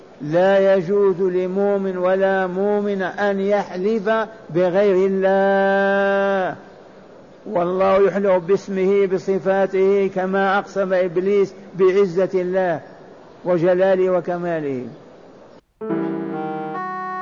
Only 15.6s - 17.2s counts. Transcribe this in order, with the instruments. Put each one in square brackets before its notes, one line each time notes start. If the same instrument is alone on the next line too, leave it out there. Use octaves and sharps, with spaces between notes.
[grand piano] A3
[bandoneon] F#2 [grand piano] E3 G3
[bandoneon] D#3
F#4